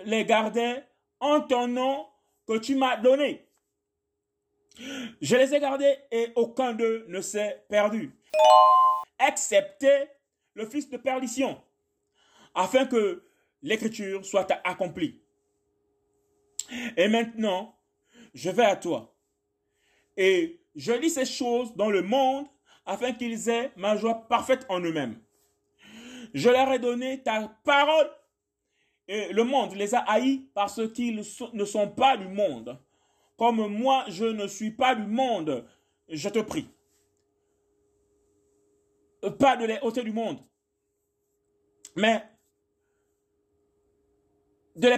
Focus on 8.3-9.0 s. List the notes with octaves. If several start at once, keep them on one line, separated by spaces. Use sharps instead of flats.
D#5
A5
F#5
C6